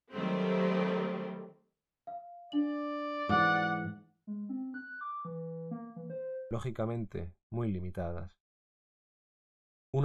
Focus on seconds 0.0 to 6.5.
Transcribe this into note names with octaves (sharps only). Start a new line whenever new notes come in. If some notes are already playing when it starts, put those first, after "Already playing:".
D#3 F#3 G3 A3 C4
F5
D4 D5 F#7
G#2 E3 F#5 D6
G#3
C4
F#6
D6
E3
A#3
E3
C5